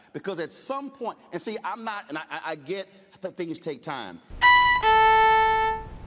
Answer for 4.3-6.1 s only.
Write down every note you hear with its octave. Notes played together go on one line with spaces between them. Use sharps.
B5
A4